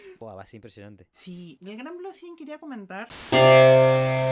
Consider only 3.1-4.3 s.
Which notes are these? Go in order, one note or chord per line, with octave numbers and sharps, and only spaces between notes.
C3 D5 F5